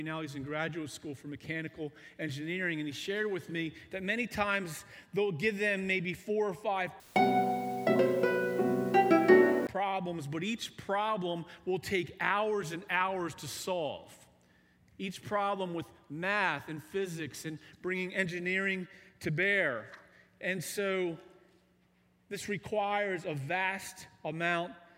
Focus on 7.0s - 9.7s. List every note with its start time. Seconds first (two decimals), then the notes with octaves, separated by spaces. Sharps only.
7.16 C3 G3 B3 F#5
7.87 C3 F#3 B3 E5
7.99 C5
8.23 B4
8.58 C3 G3 B3 F#4
8.94 G4
9.11 E4
9.28 F#2 F#3 B3 D4 F#4 A4